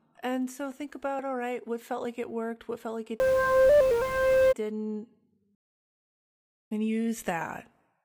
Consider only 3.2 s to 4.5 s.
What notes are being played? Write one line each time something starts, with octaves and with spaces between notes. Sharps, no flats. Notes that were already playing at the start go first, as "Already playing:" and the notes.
Already playing: C5
D5
C5
A#4
C5